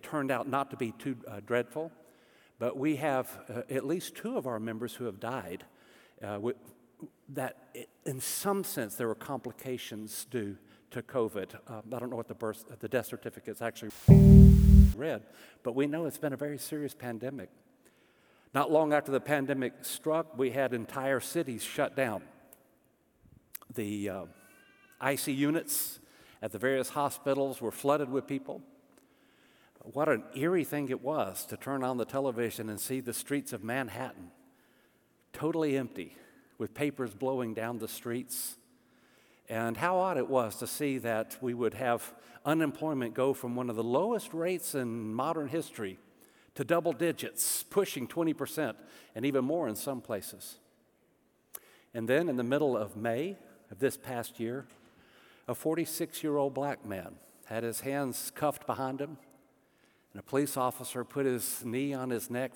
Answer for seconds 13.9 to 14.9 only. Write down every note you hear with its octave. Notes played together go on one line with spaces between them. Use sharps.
A#1 D#2 G3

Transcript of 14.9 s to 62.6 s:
read, but we know it's been a very serious pandemic. Not long after the pandemic struck, we had entire cities shut down. The uh, IC units at the various hospitals were flooded with people. What an eerie thing it was to turn on the television and see the streets of Manhattan totally empty, with papers blowing down the streets and how odd it was to see that we would have unemployment go from one of the lowest rates in modern history to double digits, pushing 20%, and even more in some places. And then in the middle of May of this past year, a 46 year old black man had his hands cuffed behind him, and a police officer put his knee on his neck